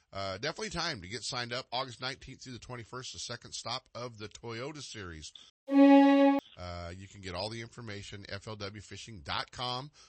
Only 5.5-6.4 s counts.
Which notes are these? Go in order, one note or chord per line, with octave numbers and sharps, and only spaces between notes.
C#4